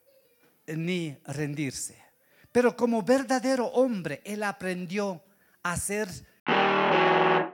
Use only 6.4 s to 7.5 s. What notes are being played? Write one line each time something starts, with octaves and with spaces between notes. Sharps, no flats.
D#2 G3
E3 F#3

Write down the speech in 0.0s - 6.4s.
ni rendirse. Pero como verdadero hombre, él aprendió a ser